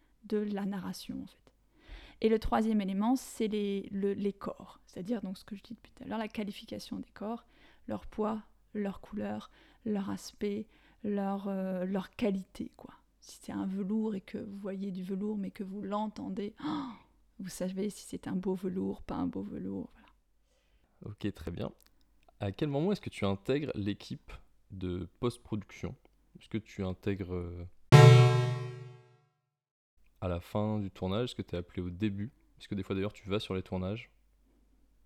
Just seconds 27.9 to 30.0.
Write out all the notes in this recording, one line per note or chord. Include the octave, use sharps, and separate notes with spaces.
B2 D3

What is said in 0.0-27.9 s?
de la narration en fait. Et le troisième élément, c'est les, les corps, c'est-à-dire donc ce que je dis depuis tout à l'heure, la qualification des corps, leur poids, leur couleur, leur aspect, leur, euh, leur qualité quoi. Si c'est un velours et que vous voyez du velours mais que vous l'entendez, vous savez si c'est un beau velours, pas un beau velours. Ok, très bien. À quel moment est-ce que tu intègres l'équipe de post-production? Est-ce que tu intègres euh,